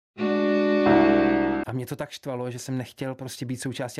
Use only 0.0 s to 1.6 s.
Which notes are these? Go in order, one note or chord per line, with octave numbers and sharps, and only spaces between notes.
G#3 D4 F#4
C2